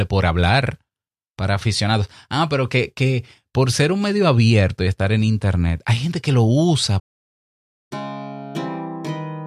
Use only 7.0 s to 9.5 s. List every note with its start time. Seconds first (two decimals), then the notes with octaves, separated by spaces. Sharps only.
7.92 C#3 G#3
8.55 E3 G3 C4
9.05 D#3 B4 D#5